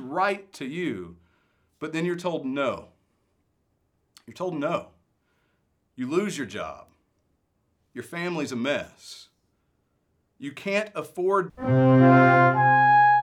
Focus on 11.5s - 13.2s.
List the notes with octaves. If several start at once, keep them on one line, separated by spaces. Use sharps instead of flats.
C3 C4
F4
G#5